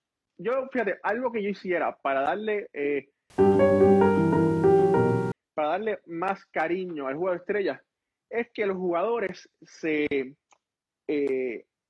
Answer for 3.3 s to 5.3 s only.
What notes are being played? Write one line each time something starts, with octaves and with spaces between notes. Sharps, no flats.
G2 G4
G2 C#5
G2
G4
G3
G2 A#4
E3
E3 A#4
E3
F#3 G4
F#3
B2 A#4
B2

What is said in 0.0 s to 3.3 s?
yo, fíjate, algo que yo hiciera para darle, eh,